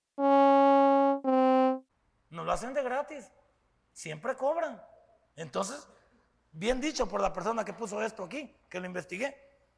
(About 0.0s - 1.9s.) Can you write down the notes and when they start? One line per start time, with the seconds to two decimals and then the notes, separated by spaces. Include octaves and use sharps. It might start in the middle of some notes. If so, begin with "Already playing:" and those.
0.20 C#4
1.25 C4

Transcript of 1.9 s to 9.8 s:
No lo hacen de gratis, siempre cobran. Entonces, bien dicho por la persona que puso esto aquí, que lo investigué,